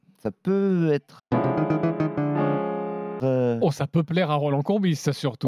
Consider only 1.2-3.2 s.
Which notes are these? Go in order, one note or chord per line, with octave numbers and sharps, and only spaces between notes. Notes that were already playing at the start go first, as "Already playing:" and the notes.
B2 D3 F3 G#3 C#4 E4
C3
D#3
D#3
E3
D#3
D3
F3 G#3 C#4